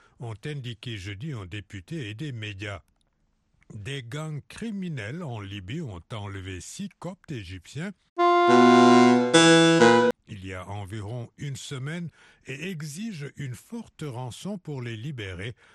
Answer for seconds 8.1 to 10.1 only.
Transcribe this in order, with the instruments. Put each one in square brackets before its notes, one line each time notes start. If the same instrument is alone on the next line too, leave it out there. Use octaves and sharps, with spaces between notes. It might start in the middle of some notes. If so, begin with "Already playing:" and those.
[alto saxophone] F4
[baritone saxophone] B2
E3
[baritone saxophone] A#2 [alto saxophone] B4